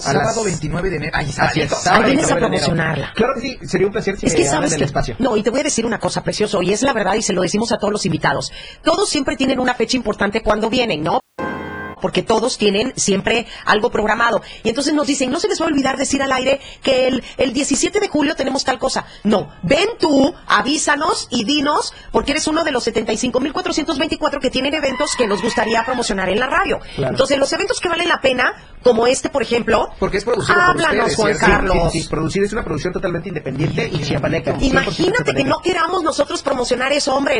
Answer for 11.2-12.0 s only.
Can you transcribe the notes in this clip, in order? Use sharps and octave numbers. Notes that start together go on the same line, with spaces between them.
G1 F2 D#3 G#3 C4 C5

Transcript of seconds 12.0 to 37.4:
Porque todos tienen siempre algo programado. Y entonces nos dicen, no se les va a olvidar decir al aire que el, el 17 de julio tenemos tal cosa. No, ven tú, avísanos y dinos, porque eres uno de los 75.424 que tienen eventos que nos gustaría promocionar en la radio. Claro. Entonces, los eventos que valen la pena, como este, por ejemplo, Porque es producido por háblanos, ustedes, Juan. Carlos. Sí, sí, producir es una producción totalmente independiente y chiapaneca. 100% Imagínate que no queramos nosotros promocionar eso, hombre.